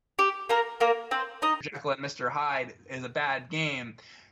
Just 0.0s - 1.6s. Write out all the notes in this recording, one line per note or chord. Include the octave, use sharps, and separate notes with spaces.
G4
A#3 A#4
A#3 A#4
C4 C5
D#4 D#5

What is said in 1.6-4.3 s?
Jekyll and Mr. Hyde is a bad game.